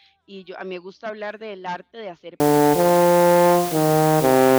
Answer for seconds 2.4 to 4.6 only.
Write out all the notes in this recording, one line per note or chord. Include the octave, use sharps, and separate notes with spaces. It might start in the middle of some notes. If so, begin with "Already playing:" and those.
Already playing: D3
F3
D#3
C3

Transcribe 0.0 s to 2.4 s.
y yo, a mí me gusta hablar del arte de hacer